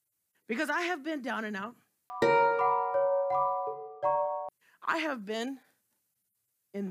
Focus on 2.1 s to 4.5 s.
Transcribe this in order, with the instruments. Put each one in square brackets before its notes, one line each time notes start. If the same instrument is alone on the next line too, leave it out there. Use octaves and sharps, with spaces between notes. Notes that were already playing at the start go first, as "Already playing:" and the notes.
Already playing: [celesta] F#5 B5 D6
[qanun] A#4 [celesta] C#5
[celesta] F#5 B5 D6
C#5
F#5 B5 D6
A4
D5 F#5 A#5 C#6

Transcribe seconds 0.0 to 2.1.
Because I have been down and out.